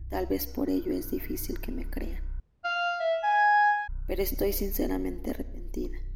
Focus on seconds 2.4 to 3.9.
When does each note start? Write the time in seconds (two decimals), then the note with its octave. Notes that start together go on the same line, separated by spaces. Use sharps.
2.65 F5
3.00 E5
3.23 G#5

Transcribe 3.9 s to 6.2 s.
pero estoy sinceramente arrepentida.